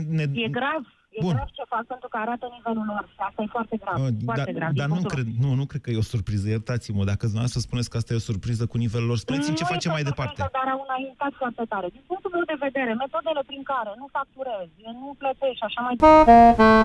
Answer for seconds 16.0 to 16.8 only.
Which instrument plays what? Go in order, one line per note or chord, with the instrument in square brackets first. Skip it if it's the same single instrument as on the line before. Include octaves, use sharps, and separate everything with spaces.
[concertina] D#4
A#3
A3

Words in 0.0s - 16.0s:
ne... E grav. E Bun. grav ce fac pentru că arată nivelul lor și asta e foarte grav. Uh, foarte dar grav. dar din nu, punctul cred, nu, nu cred că e o surpriză, iertați-mă. Dacă dumneavoastră spuneți că asta e o surpriză cu nivelul lor, spuneți-mi ce Nu facem este mai o departe. surpriză, Dar au înaintat foarte tare. Din punctul meu de vedere, metodele prin care nu facturezi, nu plătești și așa mai